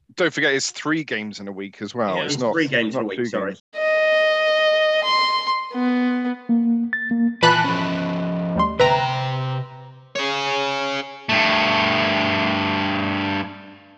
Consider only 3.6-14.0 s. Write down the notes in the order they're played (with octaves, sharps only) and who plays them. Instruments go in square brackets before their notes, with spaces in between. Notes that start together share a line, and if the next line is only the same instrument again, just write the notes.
[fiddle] D#5
C6
B3
[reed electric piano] A#3
A6
A#3
[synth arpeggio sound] A#2 E3 [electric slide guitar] B4 G#5 [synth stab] A5 B5 F#6
[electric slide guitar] F3 C#4
[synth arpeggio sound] D2 G3 C6
[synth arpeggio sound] G1 E5 [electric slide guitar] C3 G5 [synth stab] B4 A#5
[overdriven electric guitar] G#4 C#5
[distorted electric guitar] G2 A3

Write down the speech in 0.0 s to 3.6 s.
don't forget it's three games in a week as well. Yeah. it's It's not three games in a week. Sorry, games.